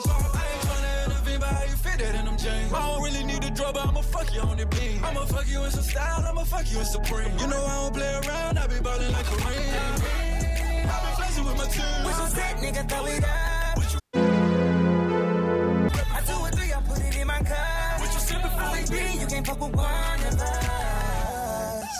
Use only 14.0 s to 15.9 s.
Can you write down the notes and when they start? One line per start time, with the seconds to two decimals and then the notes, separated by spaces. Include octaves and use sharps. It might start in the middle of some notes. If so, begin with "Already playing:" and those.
14.13 F2 F3 G#3 B4
15.08 A4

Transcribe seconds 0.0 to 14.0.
I ain't tryna intervene, but how you fit that in them jeans? I don't really need the drug, but I'ma fuck you on the beam. I'ma fuck you in some style, I'ma fuck you in supreme. You know I don't play around, I be ballin' like a ring. I be flexing with my team. With your set, nigga, throw it up.